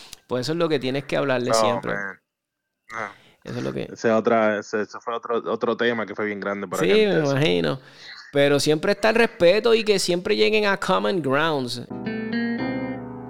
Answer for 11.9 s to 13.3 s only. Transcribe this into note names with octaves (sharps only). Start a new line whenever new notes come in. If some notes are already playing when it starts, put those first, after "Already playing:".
Already playing: C#2 B2 G3 B3 E4
A3
A#3
C#2 B2 G3 B3 C4 E4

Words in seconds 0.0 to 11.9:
Pues eso es lo que tienes que hablarle siempre. Eso es lo que... Ese, otra, ese, fue otro, otro tema que fue bien grande para Sí, me imagino. Pero siempre está el respeto y que siempre lleguen a common grounds.